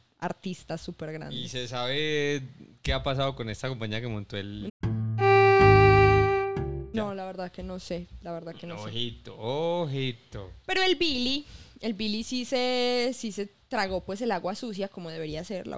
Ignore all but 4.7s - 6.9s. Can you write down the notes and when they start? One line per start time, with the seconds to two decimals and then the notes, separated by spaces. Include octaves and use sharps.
4.83 A2
5.21 G4
5.59 G#1 D2
6.56 C#2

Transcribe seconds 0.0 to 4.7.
artistas súper ¿Y grandes. se sabe qué ha pasado con esta compañía que montó el...